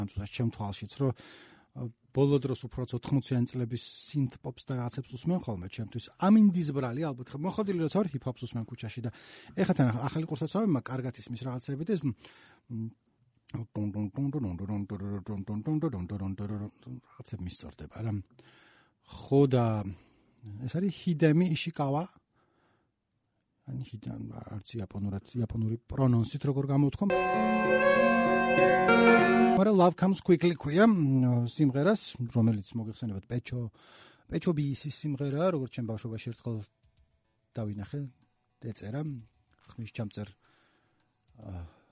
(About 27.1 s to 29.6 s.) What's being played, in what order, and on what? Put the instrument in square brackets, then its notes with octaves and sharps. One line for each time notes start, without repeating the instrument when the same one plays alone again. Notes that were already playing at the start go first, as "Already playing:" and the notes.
Already playing: [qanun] F#3 [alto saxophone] C5
[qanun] A3
F#3
[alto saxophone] C#5
[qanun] A#3 [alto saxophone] C5
[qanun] F#3
F#3
[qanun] A#3 [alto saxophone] A#4
[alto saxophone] F4
[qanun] A#3 [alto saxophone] F#4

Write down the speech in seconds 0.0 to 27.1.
ამ წუთას ჩემ თვალშიც, რომ ბოლო დროს უფრო 80-იან წლების synth pops და რაღაცებს უსმენ ხოლმე ჩემთვის. ამინდის ბრალი ალბათ მოხდილი როცა ვარ hip hop-ს უსმენ ქუჩაში და ეხლა თან ახალი კურსაცავებმა კარგად ისმის რაღაცები და რაღაცა მისწორდება რა. ხო და ეს არის ჰიდემი იშიკავა. ან ჰიდან არც იაპონურად იაპონური პრონონსით როგორ გამოთქვა,